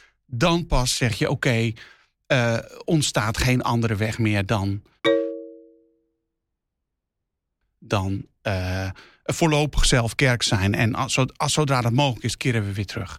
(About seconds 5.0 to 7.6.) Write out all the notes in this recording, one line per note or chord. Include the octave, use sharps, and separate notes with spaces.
E4 A#4 C#5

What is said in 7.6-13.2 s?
dan eh, voorlopig zelf kerk zijn. En als, zo- als zodra dat mogelijk is, keren we weer terug.